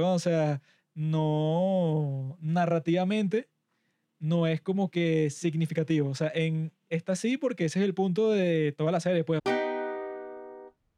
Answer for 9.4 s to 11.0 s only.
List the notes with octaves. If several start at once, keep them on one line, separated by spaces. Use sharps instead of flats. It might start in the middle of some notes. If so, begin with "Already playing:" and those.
B3 D#4 G4